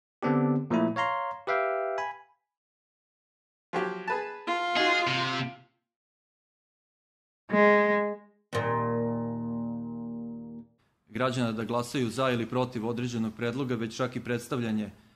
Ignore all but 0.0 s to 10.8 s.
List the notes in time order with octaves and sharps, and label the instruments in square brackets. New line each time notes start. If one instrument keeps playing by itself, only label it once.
[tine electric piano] D3 B3 C4 D4 G4
A#2 F3 A3 E4
C#5 F5 A#5 C6
G4 B4 E5 F5 G5
G#5 B5
[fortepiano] F3 F#3 G4
G#4 B4 A5
[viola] F4
[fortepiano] D#4 F#4 [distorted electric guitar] G#4
[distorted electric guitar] C3
[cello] G#3
[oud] D#2 A#2